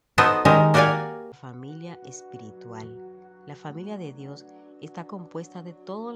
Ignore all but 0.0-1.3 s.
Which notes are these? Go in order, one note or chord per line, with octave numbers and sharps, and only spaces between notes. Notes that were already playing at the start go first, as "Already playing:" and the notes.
B3 D#4 F#4 A4 B4 C5
D#3 G#3 G4 A#4
A#3 F#4 G4 D5 F5 G#5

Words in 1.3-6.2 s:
familia espiritual. La familia de Dios está compuesta de todos